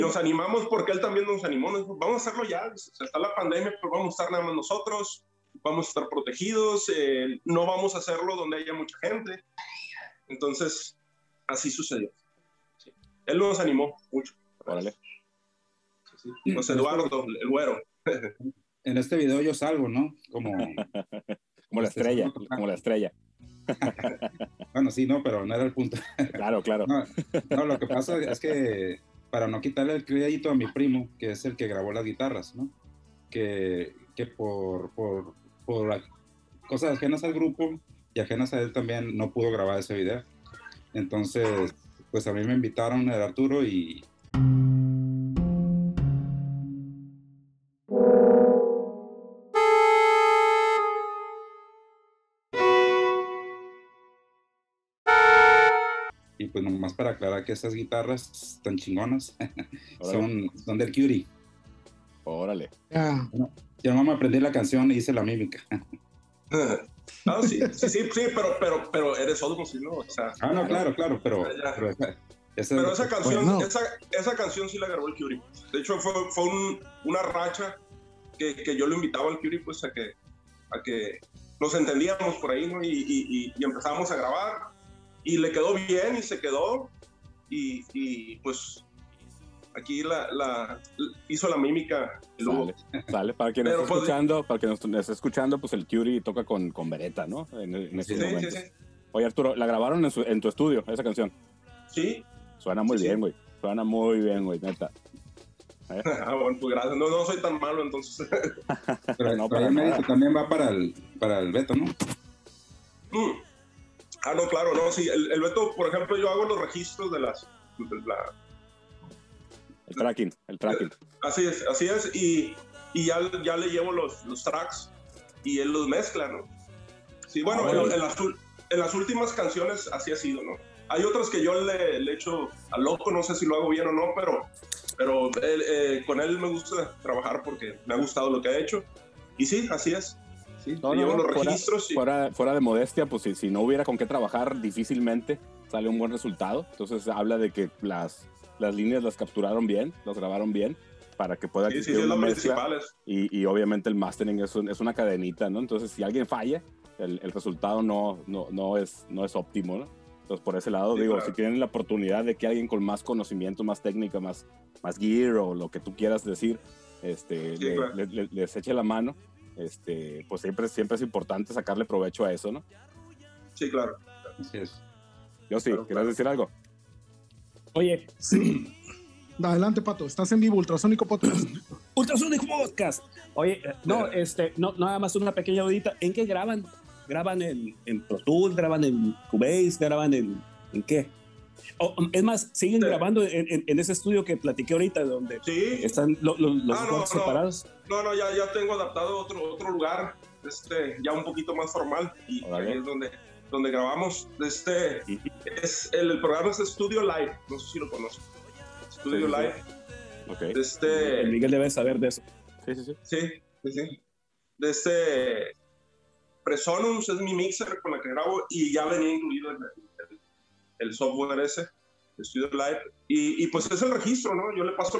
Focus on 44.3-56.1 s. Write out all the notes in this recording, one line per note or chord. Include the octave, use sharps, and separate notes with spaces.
C3
F3
C#3
G3 G#3 A#3 B3 G#4
G#4 A4
F#4 B4
A4 A#4 F#5